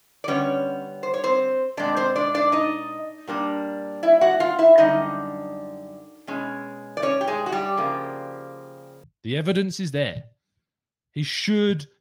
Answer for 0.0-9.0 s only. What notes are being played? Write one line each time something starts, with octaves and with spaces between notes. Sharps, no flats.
D5
D3 G3 B3 C#4 C#5
C5
C#5
C4 C5
B2 G#3 C4 D4 D5
C4 C5
D4 D5
D4 D5
D#4 D#5
A#2 G3 A#3 D4
E4 E5
F#4 F#5
F4 F5
E4 E5
F#2 D3 G3 D#4 D#5
B2 G#3 C#4
D5
C#4 C#5
G4
G#3 G#4
F#4
G3 G4
C#3 F3 A#3